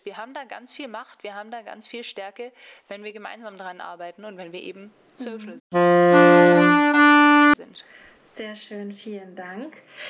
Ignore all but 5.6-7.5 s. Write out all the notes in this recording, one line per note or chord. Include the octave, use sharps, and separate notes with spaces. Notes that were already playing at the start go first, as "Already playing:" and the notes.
F3
D4
D4
D4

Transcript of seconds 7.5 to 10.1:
sind. Sehr schön, vielen Dank.